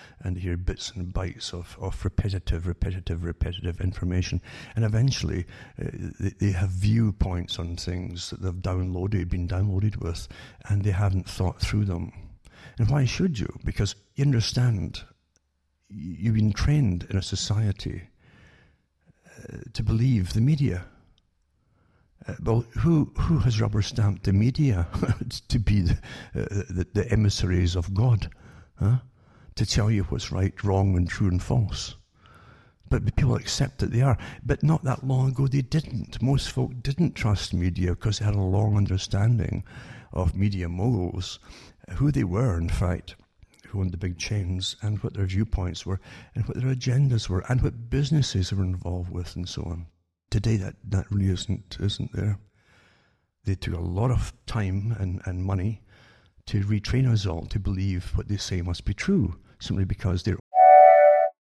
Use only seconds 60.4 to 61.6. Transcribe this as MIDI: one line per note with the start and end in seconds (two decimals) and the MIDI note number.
60.54 61.23 74
60.54 61.23 76
60.54 61.23 78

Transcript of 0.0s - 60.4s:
and they hear bits and bytes of, of repetitive, repetitive, repetitive information. And eventually uh, they, they have viewpoints on things that they've downloaded, been downloaded with, and they haven't thought through them. And why should you? Because you understand you've been trained in a society uh, to believe the media. Uh, well, who who has rubber stamped the media to be the, uh, the, the, emissaries of God, huh? to tell you what's right, wrong, and true and false? But people accept that they are. But not that long ago, they didn't. Most folk didn't trust media because they had a long understanding of media moguls, who they were, in fact owned the big chains and what their viewpoints were and what their agendas were and what businesses they were involved with and so on. Today that, that really isn't isn't there. They took a lot of time and, and money to retrain us all to believe what they say must be true, simply because their